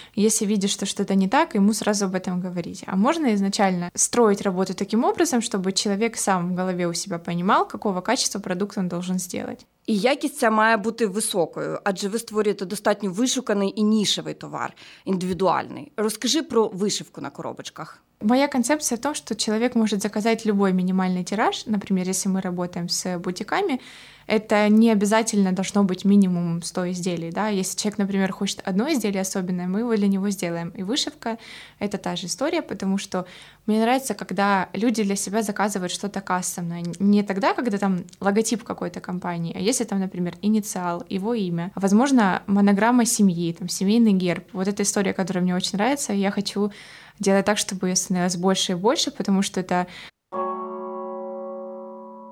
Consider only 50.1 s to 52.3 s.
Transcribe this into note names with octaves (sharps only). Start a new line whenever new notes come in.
F#3 G3 A3 C#5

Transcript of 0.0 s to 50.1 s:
Если видишь, что что-то не так, ему сразу об этом говорить. А можно изначально строить работу таким образом, чтобы человек сам в голове у себя понимал, какого качества продукт он должен сделать. І якість ця має бути високою, адже ви створюєте достатньо вишуканий і нішевий товар, індивідуальний. Розкажи про вишивку на коробочках. Моя концепция в том, что человек может заказать любой минимальный тираж. Например, если мы работаем с бутиками, это не обязательно должно быть минимум 100 изделий. Да? Если человек, например, хочет одно изделие особенное, мы его для него сделаем. И вышивка— это та же история, потому что мне нравится, когда люди для себя заказывают что-то кастомное. Не тогда, когда там логотип какой-то компании, а если там, например, инициал, его имя, возможно, монограмма семьи, там, семейный герб. Вот эта история, которая мне очень нравится, я хочу делать так, чтобы ее становилось больше и больше, потому что это